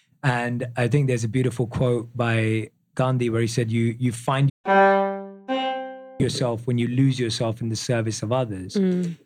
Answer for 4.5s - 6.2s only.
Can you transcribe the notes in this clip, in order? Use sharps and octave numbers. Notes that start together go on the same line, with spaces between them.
G3
C4